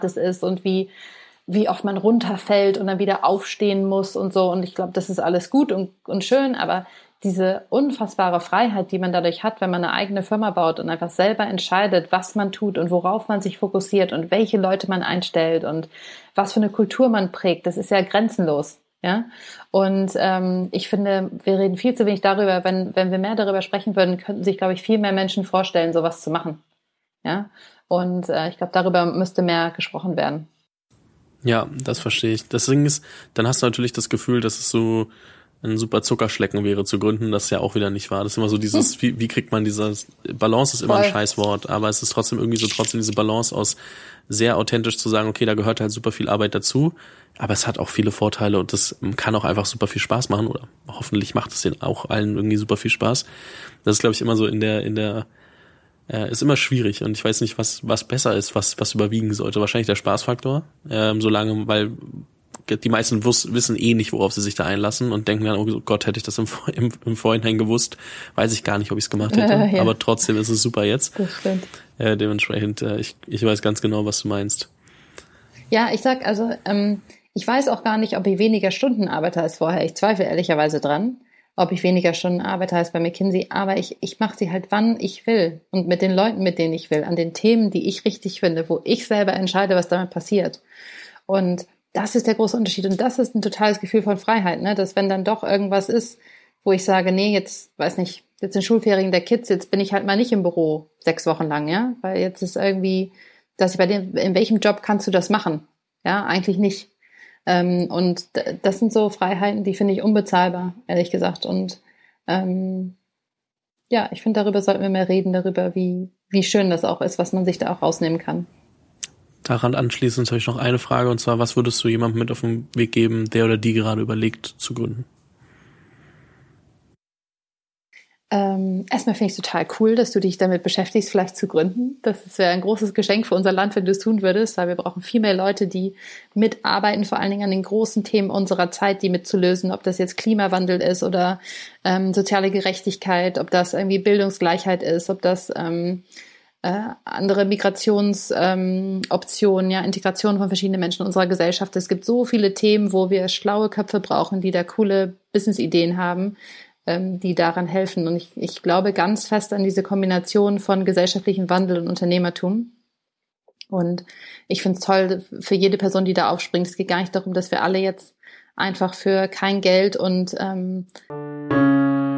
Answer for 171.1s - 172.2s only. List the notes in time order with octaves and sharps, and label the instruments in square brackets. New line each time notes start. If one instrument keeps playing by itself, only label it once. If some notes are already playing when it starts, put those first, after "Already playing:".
Already playing: [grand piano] D3 D4
C#3 C#4